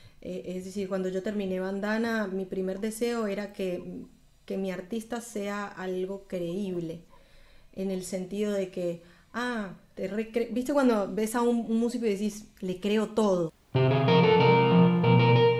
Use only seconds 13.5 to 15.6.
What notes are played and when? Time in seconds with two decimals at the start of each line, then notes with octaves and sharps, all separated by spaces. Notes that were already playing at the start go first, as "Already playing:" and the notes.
13.75 C3 G4
13.91 G#4
14.08 F3 A#4
14.23 A4
14.40 C3 A#4
14.72 F3
15.03 B2 A#4
15.19 A#4
15.36 A#4